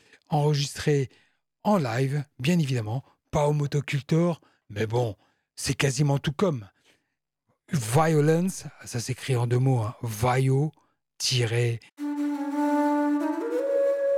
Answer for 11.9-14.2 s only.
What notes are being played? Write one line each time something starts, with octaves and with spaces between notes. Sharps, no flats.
D4
D4
C#4
D4
E4
D#4
E4
A#4
B4
C#5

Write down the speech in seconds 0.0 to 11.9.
enregistré en live, bien évidemment, pas au motocultor, mais bon, c'est quasiment tout comme. Violence, ça s'écrit en deux mots, hein, Vio-lens.